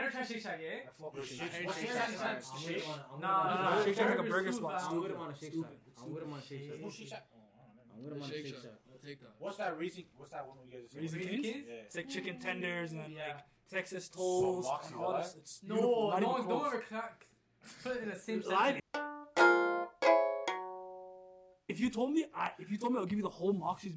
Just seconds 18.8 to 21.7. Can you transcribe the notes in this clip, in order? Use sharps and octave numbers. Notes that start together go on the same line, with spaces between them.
D4
F3 G#3 A#3 F4
E4 G#4 C5 C#5
F#3